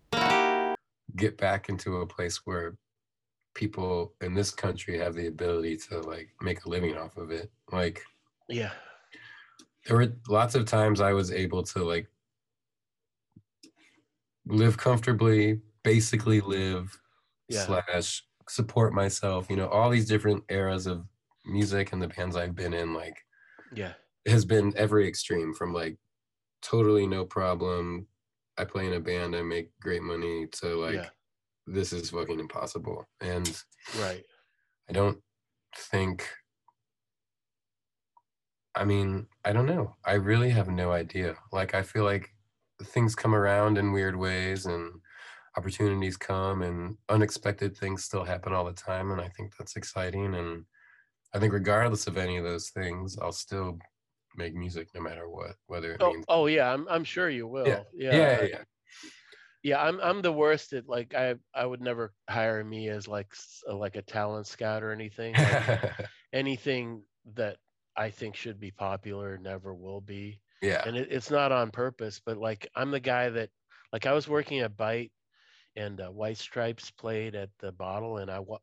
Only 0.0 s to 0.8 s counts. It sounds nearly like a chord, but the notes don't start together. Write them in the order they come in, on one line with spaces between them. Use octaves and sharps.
A#3 E4 F#4 D#4 G4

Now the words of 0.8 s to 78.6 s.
get back into a place where people in this country have the ability to like make a living off of it. Like Yeah. there were lots of times I was able to like live comfortably, basically live Yeah. slash support myself. You know, all these different eras of music and the bands I've been in, like Yeah. has been every extreme from like totally no problem. I play in a band, I make great money to like yeah. this is fucking impossible. And Right. I don't think I mean, I don't know. I really have no idea. Like I feel like things come around in weird ways and opportunities come and unexpected things still happen all the time and I think that's exciting and I think regardless of any of those things, I'll still make music no matter what, whether it Oh, means oh yeah. I'm I'm sure you will. Yeah. Yeah. yeah, yeah, yeah. Yeah, I'm I'm the worst at like I I would never hire me as like s- uh, like a talent scout or anything. Like anything that I think should be popular never will be. yeah. And it, it's not on purpose, but like I'm the guy that like I was working at Byte and uh, White Stripes played at the bottle and I